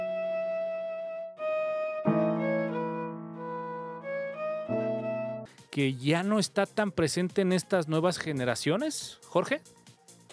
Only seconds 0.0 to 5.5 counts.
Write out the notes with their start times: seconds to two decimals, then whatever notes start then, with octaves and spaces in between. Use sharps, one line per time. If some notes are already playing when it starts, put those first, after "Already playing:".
Already playing: F#3 E5
1.39 D#5
2.05 E3 A3 D#4 D#5
2.38 C#5
2.70 B4
3.37 B4
4.02 C#5
4.35 D#5
4.68 B2 A3 E4 A4 E5
5.01 E5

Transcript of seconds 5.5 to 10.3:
que ya no está tan presente en estas nuevas generaciones, Jorge?